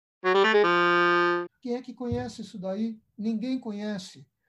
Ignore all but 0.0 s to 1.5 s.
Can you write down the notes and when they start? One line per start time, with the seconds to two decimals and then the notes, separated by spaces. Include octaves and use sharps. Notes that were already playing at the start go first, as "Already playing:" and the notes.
0.25 F#3
0.34 G3
0.44 A3
0.54 G#3
0.64 F3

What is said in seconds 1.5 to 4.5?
Quem é que conhece isso daí? Ninguém conhece.